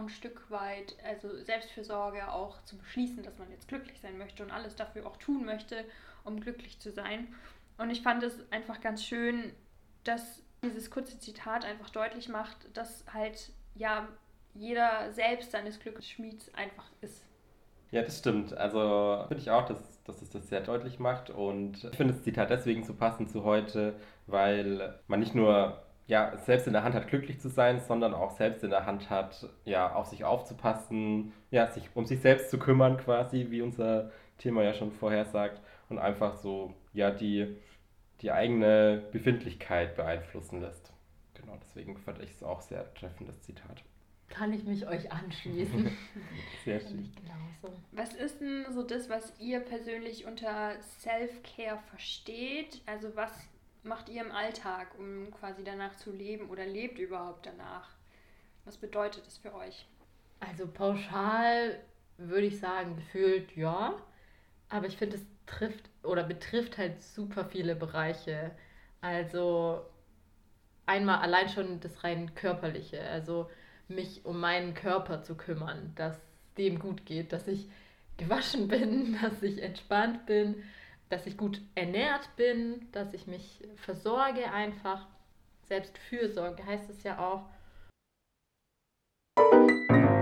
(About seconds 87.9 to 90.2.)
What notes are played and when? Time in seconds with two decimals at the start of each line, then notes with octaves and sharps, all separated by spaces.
89.37 A4 A#4 D5 B5
89.51 B3 D#4 G4 A#4 B4
89.69 B6
89.89 A#1 C#3 A#6
90.03 G#1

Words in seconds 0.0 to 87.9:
ein Stück weit, also Selbstfürsorge auch zu beschließen, dass man jetzt glücklich sein möchte und alles dafür auch tun möchte, um glücklich zu sein. Und ich fand es einfach ganz schön, dass dieses kurze Zitat einfach deutlich macht, dass halt ja jeder selbst seines Glücksschmieds einfach ist. Ja, das stimmt. Also finde ich auch, dass, dass es das sehr deutlich macht. Und ich finde das Zitat deswegen so passend zu heute, weil man nicht nur ja, selbst in der Hand hat, glücklich zu sein, sondern auch selbst in der Hand hat, ja, auf sich aufzupassen, ja, sich um sich selbst zu kümmern quasi, wie unser Thema ja schon vorher sagt. Und einfach so, ja, die die eigene Befindlichkeit beeinflussen lässt. Genau, deswegen fand ich es auch sehr treffendes Zitat. Kann ich mich euch anschließen. sehr schön. Genauso. Was ist denn so das, was ihr persönlich unter Self-Care versteht? Also was macht ihr im Alltag, um quasi danach zu leben oder lebt überhaupt danach? Was bedeutet das für euch? Also pauschal würde ich sagen, gefühlt ja. Aber ich finde, es trifft oder betrifft halt super viele Bereiche. Also einmal allein schon das rein körperliche, also mich um meinen Körper zu kümmern, dass dem gut geht, dass ich gewaschen bin, dass ich entspannt bin, dass ich gut ernährt bin, dass ich mich versorge einfach. Selbstfürsorge heißt es ja auch.